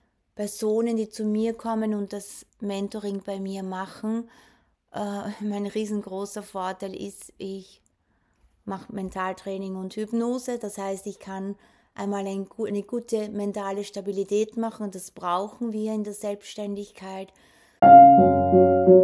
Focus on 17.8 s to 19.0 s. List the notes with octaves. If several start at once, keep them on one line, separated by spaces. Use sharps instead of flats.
C#3 F5
F#2
F#3
F#3